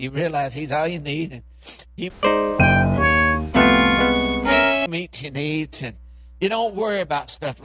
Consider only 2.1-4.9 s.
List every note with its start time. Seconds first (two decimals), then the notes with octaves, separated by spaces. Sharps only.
2.23 G#3 D#4 C5 D5
2.59 F#1 G5 D#7
2.97 D#2 C#5
3.54 C2 F2 A3 B3 F4 C#6
3.98 G#3 B3
4.45 C#4 A#4 E5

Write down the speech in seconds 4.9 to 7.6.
meets your needs and you don't worry about stuff